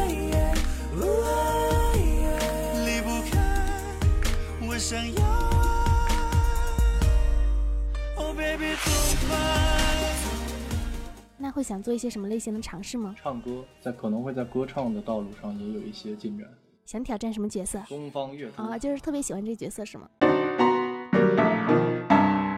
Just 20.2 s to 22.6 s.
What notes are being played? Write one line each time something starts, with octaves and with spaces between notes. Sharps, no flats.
D4 D#4 F#4 C5 D5
B3 F#4 A#5 C6
F#3 G3 A#3
A#1 A2 E5
B2 D#3 F3
C2 G2 E5 A5 A#5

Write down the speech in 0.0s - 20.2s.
离会想做一些什么类型的尝试吗？唱歌，在可能会在歌唱的道路上也有一些进展。想挑战什么角色？东方月啊，就是特别喜欢这个角色是吗？